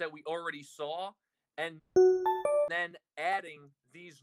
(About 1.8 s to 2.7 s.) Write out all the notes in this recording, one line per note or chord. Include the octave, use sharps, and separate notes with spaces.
F#4
A5
D5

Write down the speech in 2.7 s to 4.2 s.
then adding these